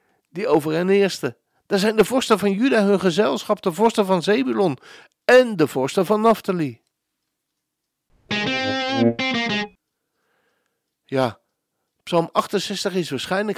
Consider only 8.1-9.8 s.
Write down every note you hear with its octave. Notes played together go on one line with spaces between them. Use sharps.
C3 G#3
D#2 D#3
C3 C4
G#2
A#2
C4
A#3
C3 G#3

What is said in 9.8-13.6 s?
Ja, Psalm 68 is waarschijnlijk